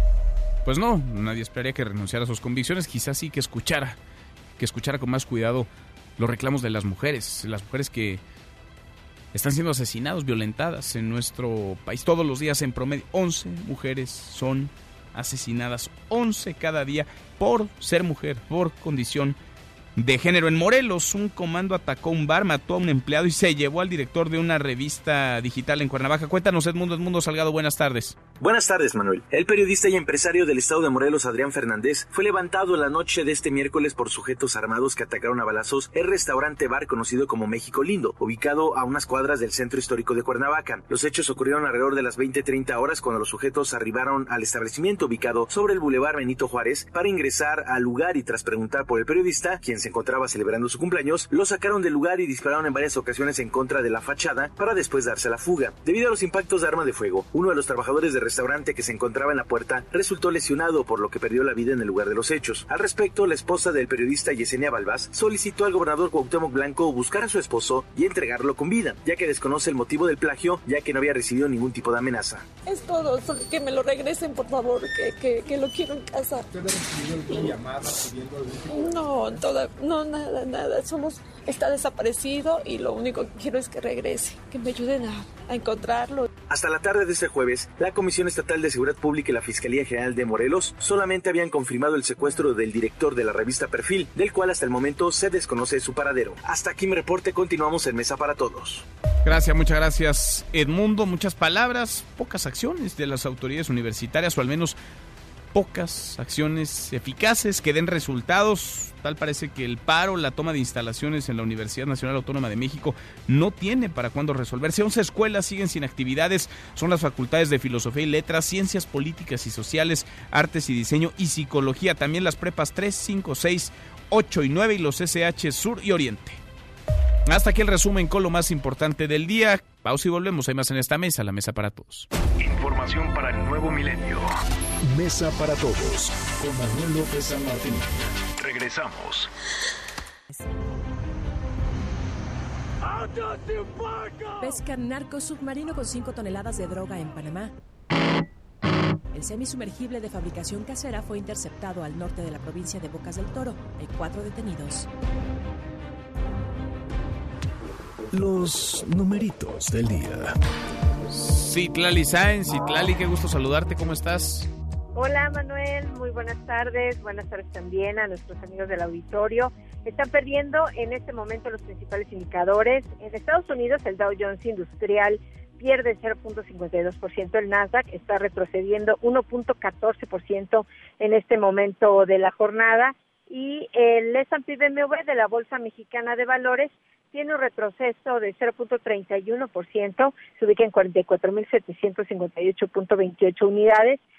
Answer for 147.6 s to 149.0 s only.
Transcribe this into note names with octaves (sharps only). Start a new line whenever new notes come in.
E3 G3 A#3 C#4
G2 D#3 F#3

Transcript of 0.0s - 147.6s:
Pues no, nadie esperaría que renunciara a sus convicciones, quizás sí que escuchara, que escuchara con más cuidado los reclamos de las mujeres, las mujeres que están siendo asesinadas, violentadas en nuestro país. Todos los días en promedio 11 mujeres son asesinadas, 11 cada día por ser mujer, por condición de género. En Morelos, un comando atacó un bar, mató a un empleado y se llevó al director de una revista digital en Cuernavaca. Cuéntanos, Edmundo, Edmundo Salgado, buenas tardes. Buenas tardes, Manuel. El periodista y empresario del estado de Morelos, Adrián Fernández, fue levantado la noche de este miércoles por sujetos armados que atacaron a balazos el restaurante bar conocido como México Lindo, ubicado a unas cuadras del centro histórico de Cuernavaca. Los hechos ocurrieron alrededor de las 20-30 horas cuando los sujetos arribaron al establecimiento ubicado sobre el bulevar Benito Juárez para ingresar al lugar y tras preguntar por el periodista, quien se encontraba celebrando su cumpleaños, lo sacaron del lugar y dispararon en varias ocasiones en contra de la fachada para después darse a la fuga. Debido a los impactos de arma de fuego, uno de los trabajadores de restaurante que se encontraba en la puerta resultó lesionado por lo que perdió la vida en el lugar de los hechos. Al respecto, la esposa del periodista Yesenia Balbás solicitó al gobernador Cuauhtémoc Blanco buscar a su esposo y entregarlo con vida, ya que desconoce el motivo del plagio, ya que no había recibido ningún tipo de amenaza. Es todo, solo que me lo regresen, por favor, que, que, que lo quiero en casa. ¿Usted ha recibido alguna llamada pidiendo algún tipo No, toda, no, nada, nada. Somos, está desaparecido y lo único que quiero es que regrese, que me ayuden a, a encontrarlo. Hasta la tarde de este jueves, la Comisión Estatal de Seguridad Pública y la Fiscalía General de Morelos solamente habían confirmado el secuestro del director de la revista Perfil, del cual hasta el momento se desconoce su paradero. Hasta aquí mi reporte, continuamos en Mesa para Todos. Gracias, muchas gracias Edmundo. Muchas palabras, pocas acciones de las autoridades universitarias, o al menos pocas acciones eficaces que den resultados. Tal parece que el paro, la toma de instalaciones en la Universidad Nacional Autónoma de México no tiene para cuándo resolverse. 11 escuelas siguen sin actividades, son las facultades de Filosofía y Letras, Ciencias Políticas y Sociales, Artes y Diseño y Psicología, también las prepas 3, 5, 6, 8 y 9 y los SH Sur y Oriente. Hasta aquí el resumen con lo más importante del día. Pausa y volvemos. Hay más en esta mesa, la mesa para todos. Información para el nuevo milenio. Mesa para todos con Manuel López San Martín. Regresamos. Pesca narco submarino con 5 toneladas de droga en Panamá.